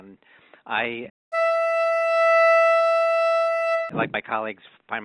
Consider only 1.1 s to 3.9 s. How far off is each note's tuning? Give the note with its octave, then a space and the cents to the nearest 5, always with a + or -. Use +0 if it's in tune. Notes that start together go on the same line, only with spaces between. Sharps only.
E5 +10